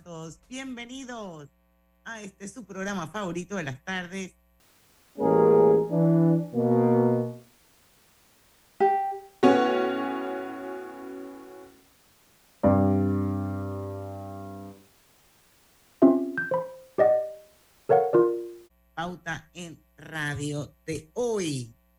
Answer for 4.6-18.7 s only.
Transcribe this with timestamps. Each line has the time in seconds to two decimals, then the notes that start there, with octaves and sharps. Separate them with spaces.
5.19 A1 G#3 A#3 C#4 G#4 A#4
5.90 E3 D4
6.53 B2 A#3
8.80 G4
9.43 A2 B3 C#4 F#4
12.63 G2 C3 D5
16.02 C4 C#4 F4 G4 E5
16.38 G6
16.51 C5 B5
16.98 G4 D5 D#5 F#5
17.89 A4 A#4 C#5 F5 F#5
18.13 F4 A#4 D5